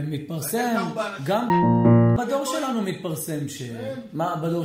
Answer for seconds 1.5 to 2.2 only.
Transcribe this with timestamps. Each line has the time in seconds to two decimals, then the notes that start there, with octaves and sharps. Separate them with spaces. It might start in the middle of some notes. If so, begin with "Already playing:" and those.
Already playing: F3 A#5
1.63 A#2
1.85 A#2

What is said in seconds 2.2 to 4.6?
בדור שלנו מתפרסם ש... כן. מה בדור